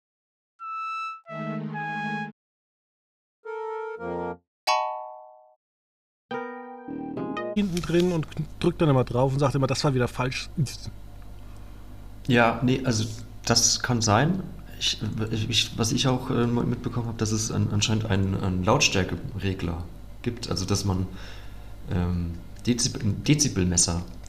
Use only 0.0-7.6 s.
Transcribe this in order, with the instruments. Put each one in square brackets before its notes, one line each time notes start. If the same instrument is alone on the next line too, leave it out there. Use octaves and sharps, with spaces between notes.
[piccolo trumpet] E6
[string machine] D#3 G#3 A3 [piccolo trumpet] E5
[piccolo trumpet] G#5
[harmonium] A4 A#4
F2 F3 A#3 A#4
[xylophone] D#5 F#5 G#5 A5 B5 C#6
[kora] B3 A#4 [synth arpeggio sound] G5
[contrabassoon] D#1
[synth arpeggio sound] C3 F3 [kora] G#3
[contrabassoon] A#2 [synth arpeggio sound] D#5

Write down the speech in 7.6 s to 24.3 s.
hinten drin und drückt dann immer drauf und sagt immer, das war wieder falsch. Ja, nee, also das kann sein. Ich, ich, was ich auch äh, mitbekommen habe, dass es an, anscheinend einen, einen Lautstärkeregler gibt, also dass man ähm, Dezibel, ein Dezibelmesser